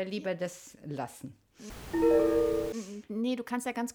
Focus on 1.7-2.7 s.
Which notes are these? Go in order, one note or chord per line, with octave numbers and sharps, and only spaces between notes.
E4
A#4
D5
A4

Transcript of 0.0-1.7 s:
lieber das lassen?